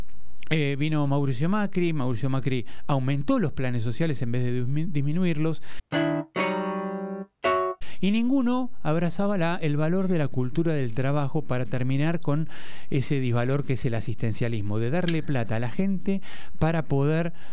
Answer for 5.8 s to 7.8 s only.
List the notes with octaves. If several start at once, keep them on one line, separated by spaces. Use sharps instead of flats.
D#3 D4 E4
F#3 G3 D#4 C#5
F#4 C#5 E5